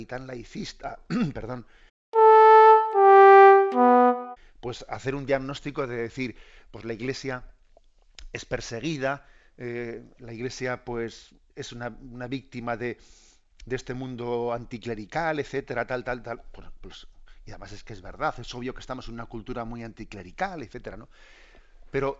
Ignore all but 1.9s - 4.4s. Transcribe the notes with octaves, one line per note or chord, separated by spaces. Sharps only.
A4
G4
B3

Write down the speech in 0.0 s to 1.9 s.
y tan laicista, perdón,